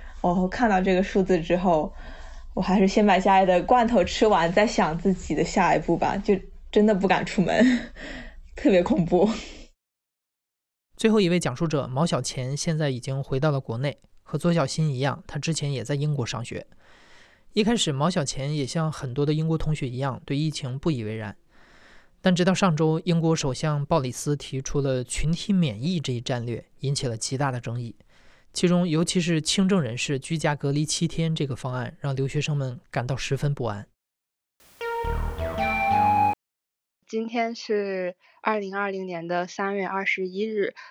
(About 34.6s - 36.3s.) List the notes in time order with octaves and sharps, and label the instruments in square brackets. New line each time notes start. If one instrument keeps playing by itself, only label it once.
[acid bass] A#4
D#1
[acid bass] E2 [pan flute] E5
[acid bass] A3 [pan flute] G5
[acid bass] G2 [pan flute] G#5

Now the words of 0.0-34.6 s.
然后看到这个数字之后，我还是先把家里的罐头吃完，再想自己的下一步吧。就真的不敢出门，特别恐怖。最后一位讲述者毛小钱现在已经回到了国内，和左小新一样，他之前也在英国上学。一开始，毛小钱也像很多的英国同学一样，对疫情不以为然。但直到上周，英国首相鲍里斯提出了群体免疫这一战略，引起了极大的争议。其中，尤其是轻症人士居家隔离七天这个方案，让留学生们感到十分不安。